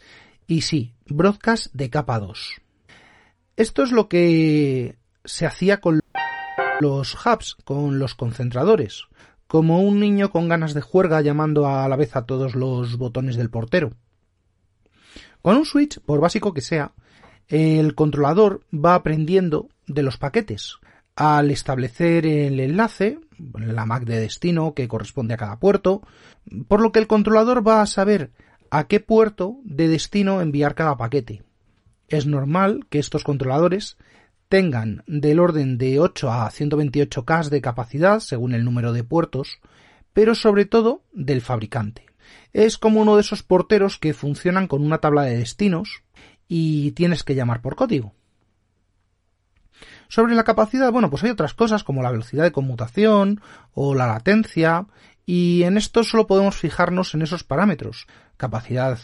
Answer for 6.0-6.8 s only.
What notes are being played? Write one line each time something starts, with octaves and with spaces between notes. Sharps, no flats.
G5 A#5
G4 C5 F5 F#5